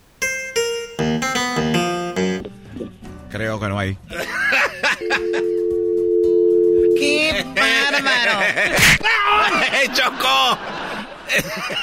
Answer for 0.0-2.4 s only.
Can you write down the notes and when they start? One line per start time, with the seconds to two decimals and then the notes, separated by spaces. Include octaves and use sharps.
0.22 C5
0.56 A#4
0.99 D#2
1.22 C4
1.35 B3
1.57 D#2
1.74 F3
2.17 F#2